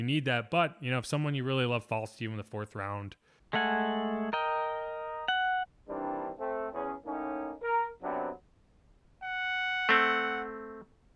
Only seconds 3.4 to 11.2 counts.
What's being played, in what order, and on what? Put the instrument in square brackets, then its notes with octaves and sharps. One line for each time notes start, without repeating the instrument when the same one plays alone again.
[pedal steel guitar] G#3 A3 A4 F#5 G#5
A#4 D#5 G5
F#5
[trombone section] D#3 E3 G3 C4 D4
A3 C4
E2 C#4 G#4
A2 A#3 C#4 D#4
A#4
F#2 C3 F#3 B3 C4 D4
[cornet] F#5
[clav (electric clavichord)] A3 C4